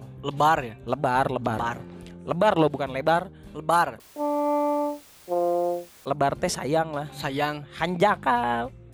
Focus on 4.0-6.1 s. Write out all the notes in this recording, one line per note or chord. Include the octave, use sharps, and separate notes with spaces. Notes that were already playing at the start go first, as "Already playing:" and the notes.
D4
F3